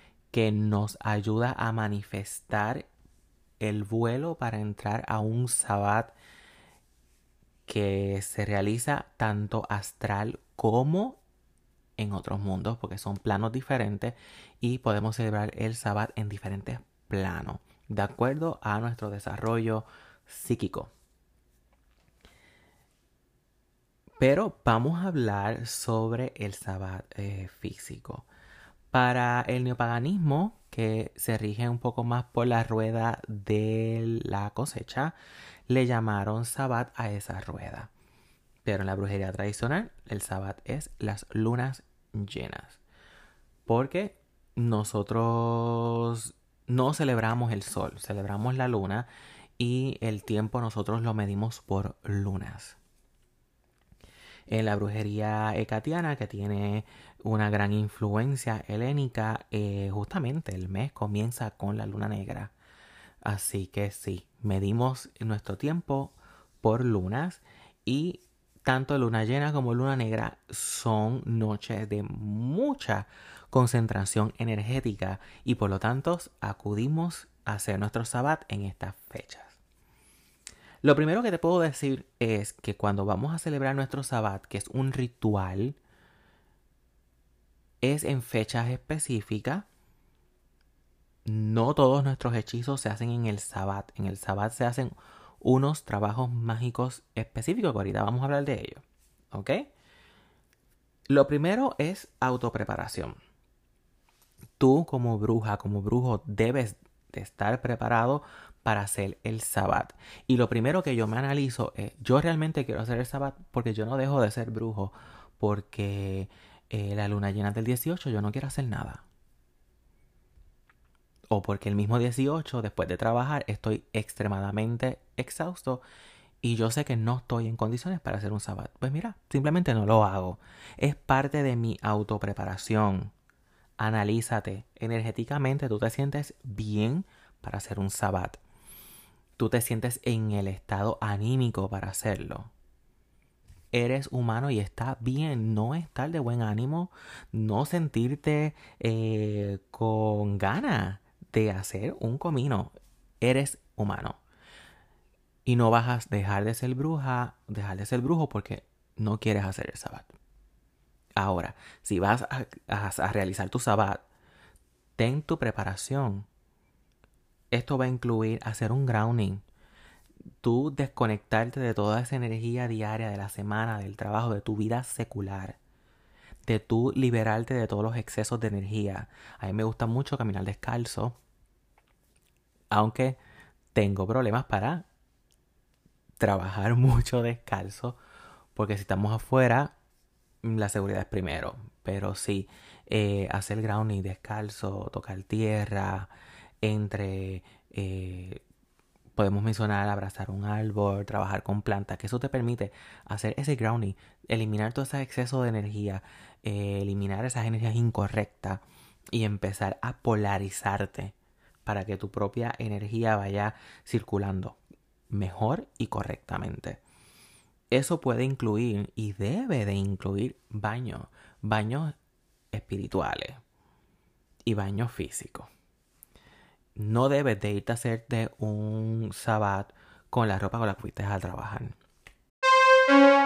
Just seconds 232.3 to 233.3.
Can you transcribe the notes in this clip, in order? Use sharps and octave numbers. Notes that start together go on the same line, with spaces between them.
C5
C#4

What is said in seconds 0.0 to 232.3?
que nos ayuda a manifestar el vuelo para entrar a un sabbat que se realiza tanto astral como en otros mundos porque son planos diferentes y podemos celebrar el sabbat en diferentes planos de acuerdo a nuestro desarrollo psíquico. Pero vamos a hablar sobre el sabbat eh, físico. Para el neopaganismo, que se rige un poco más por la rueda de la cosecha, le llamaron sabbat a esa rueda. Pero en la brujería tradicional, el sabbat es las lunas llenas. Porque nosotros no celebramos el sol, celebramos la luna y el tiempo nosotros lo medimos por lunas. En la brujería ecatiana, que tiene una gran influencia helénica, eh, justamente el mes comienza con la luna negra. Así que sí, medimos nuestro tiempo por lunas y tanto luna llena como luna negra son noches de mucha concentración energética y por lo tanto acudimos a hacer nuestro sabbat en estas fechas. Lo primero que te puedo decir es que cuando vamos a celebrar nuestro sabbat, que es un ritual, es en fechas específicas. No todos nuestros hechizos se hacen en el sabbat. En el sabbat se hacen unos trabajos mágicos específicos, que ahorita vamos a hablar de ello. ¿Ok? Lo primero es autopreparación. Tú como bruja, como brujo, debes de estar preparado para hacer el sabbat. Y lo primero que yo me analizo es, yo realmente quiero hacer el sabbat porque yo no dejo de ser brujo, porque eh, la luna llena del 18 yo no quiero hacer nada o porque el mismo 18, después de trabajar, estoy extremadamente exhausto y yo sé que no estoy en condiciones para hacer un sabbat. Pues mira, simplemente no lo hago. Es parte de mi autopreparación. Analízate. Energéticamente tú te sientes bien para hacer un sabbat. Tú te sientes en el estado anímico para hacerlo. Eres humano y está bien no estar de buen ánimo, no sentirte eh, con ganas de hacer un comino. Eres humano. Y no vas a dejar de ser bruja, dejar de ser brujo porque no quieres hacer el sabbat. Ahora, si vas a, a realizar tu sabbat, ten tu preparación. Esto va a incluir hacer un grounding. Tú desconectarte de toda esa energía diaria de la semana, del trabajo, de tu vida secular de tú liberarte de todos los excesos de energía. A mí me gusta mucho caminar descalzo, aunque tengo problemas para trabajar mucho descalzo, porque si estamos afuera, la seguridad es primero. Pero sí, eh, hacer grounding descalzo, tocar tierra, entre eh, podemos mencionar abrazar un árbol, trabajar con plantas, que eso te permite hacer ese grounding, eliminar todo ese exceso de energía, eh, eliminar esas energías incorrectas y empezar a polarizarte para que tu propia energía vaya circulando mejor y correctamente. Eso puede incluir y debe de incluir baños, baños espirituales y baños físicos no debes de irte a hacerte un sabbat con la ropa con la que fuiste a trabajar.